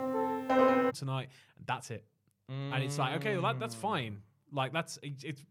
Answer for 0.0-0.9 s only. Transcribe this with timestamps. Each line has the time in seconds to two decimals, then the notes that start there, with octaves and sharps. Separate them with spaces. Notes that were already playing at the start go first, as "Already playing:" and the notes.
Already playing: C4
0.14 A4
0.49 C4 C5
0.59 B3
0.68 C4